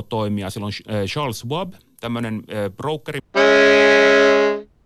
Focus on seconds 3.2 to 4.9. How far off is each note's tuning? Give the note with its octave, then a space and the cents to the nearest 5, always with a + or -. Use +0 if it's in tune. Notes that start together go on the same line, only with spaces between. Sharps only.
G#3 +0 C#4 +0 E5 -25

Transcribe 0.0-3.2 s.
toimia. Siellä on äh, Charles Schwab, tämmöinen äh, brokeri